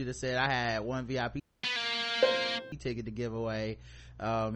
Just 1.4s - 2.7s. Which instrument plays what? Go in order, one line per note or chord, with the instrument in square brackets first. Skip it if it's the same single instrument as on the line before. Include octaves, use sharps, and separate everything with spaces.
[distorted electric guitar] B3
A#3
[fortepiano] C5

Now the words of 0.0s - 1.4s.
you that said i had one vip